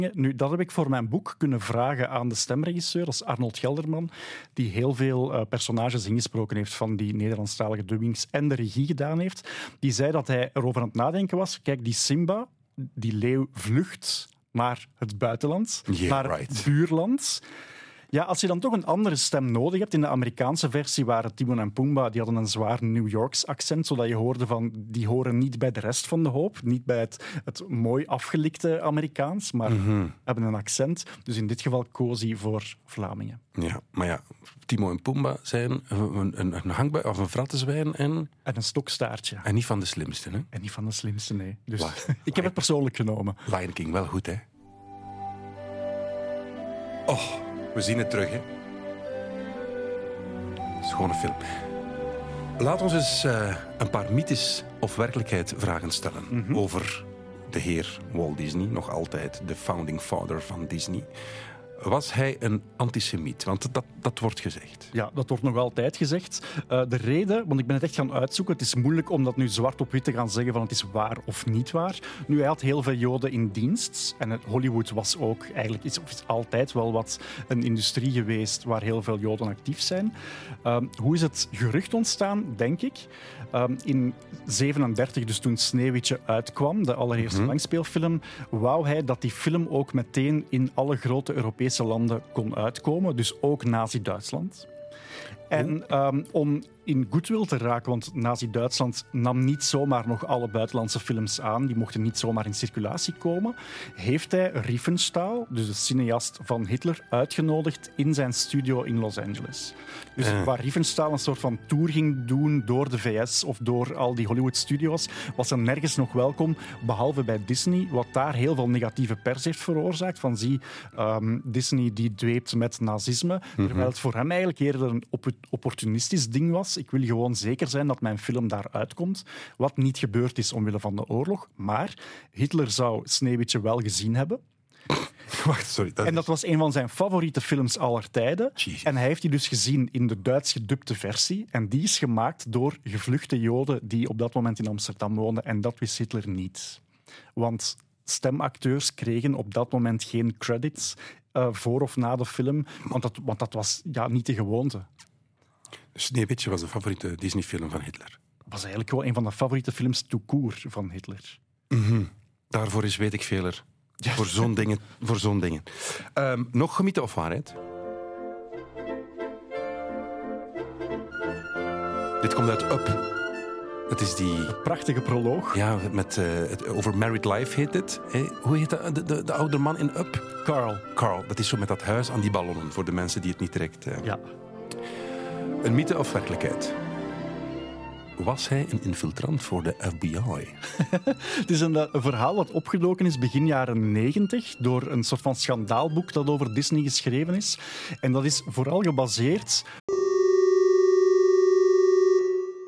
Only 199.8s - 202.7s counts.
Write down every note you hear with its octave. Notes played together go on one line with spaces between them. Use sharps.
F#4 G4